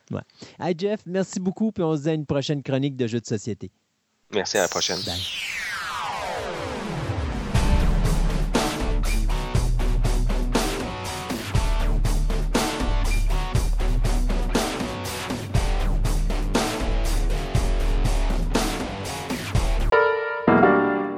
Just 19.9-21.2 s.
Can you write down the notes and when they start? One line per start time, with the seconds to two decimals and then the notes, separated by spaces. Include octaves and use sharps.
19.92 A4 A#4 D5 B5
20.47 B1 B2 E3 G#3 A#3
20.63 G3 A#3 D4 F#4 F5